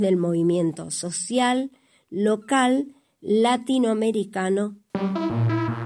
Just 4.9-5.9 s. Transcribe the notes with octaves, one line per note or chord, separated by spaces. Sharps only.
G3
E4
A#2
E4
A#2